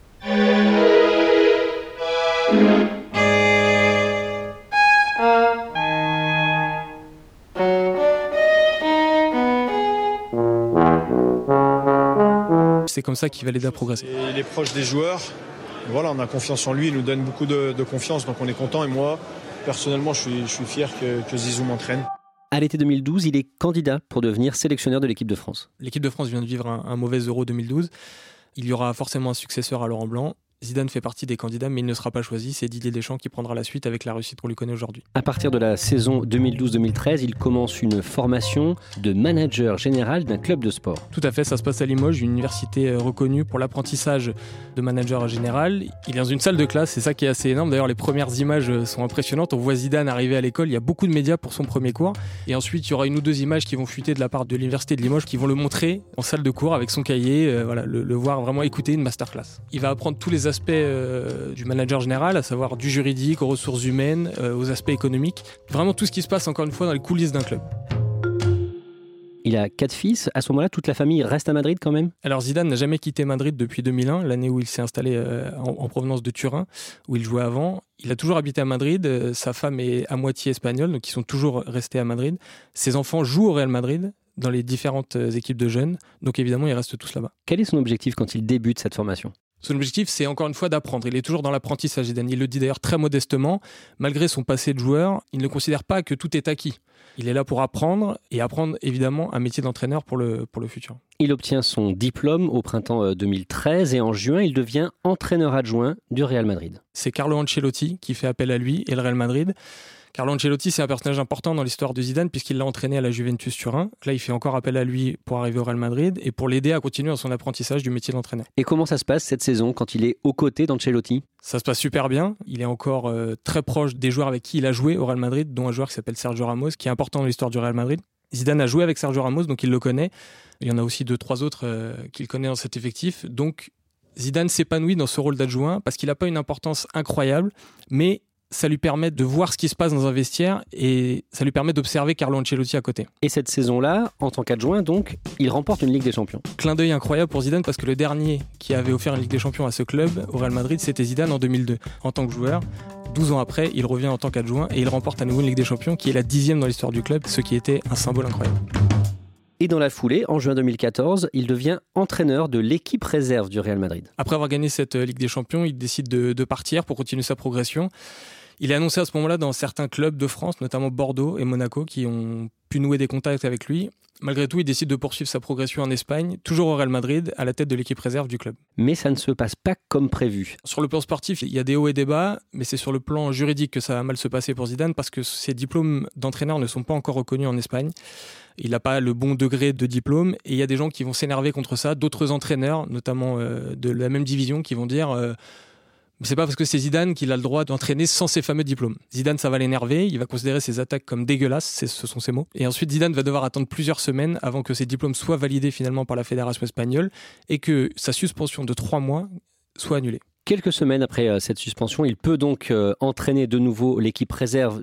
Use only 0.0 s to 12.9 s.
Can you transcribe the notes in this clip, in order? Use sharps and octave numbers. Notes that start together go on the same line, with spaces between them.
G#3 B4 C#5 G5 A6
E4 G#4 A#4 B4 D#5
B4 E5 G#5 D6 G#6
G#3 A3 C4 D#4 F4 G#4
G#2 G#4 D5
G#5
A#3
D#3 G#5 A5
F#3
D4
D#5
D#4
B3
G#4
A#2
E2
B1
C#3
C#3
G#3
E3